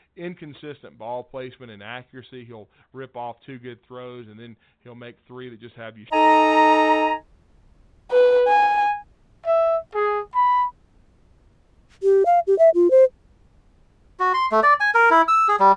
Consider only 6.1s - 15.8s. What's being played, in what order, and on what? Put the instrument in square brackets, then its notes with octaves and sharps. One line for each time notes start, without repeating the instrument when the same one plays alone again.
[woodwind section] D#4 A4 D#5 G#5 A#5
[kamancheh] B4
G#5
[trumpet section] E5
G#4
B5
[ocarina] G4
F5
G4
E5
F4
C5
[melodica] F#4
C6
A3
D5
G#5
A#4
E4
E6
G#4
G3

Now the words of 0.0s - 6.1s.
inconsistent ball placement and accuracy. He'll rip off two good throws, and then he'll make three that just have you